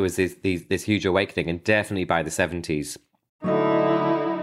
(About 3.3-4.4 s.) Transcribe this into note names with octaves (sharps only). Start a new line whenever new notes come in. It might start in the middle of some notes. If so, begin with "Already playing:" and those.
D3 F#3 A3 D#4 E4 D#5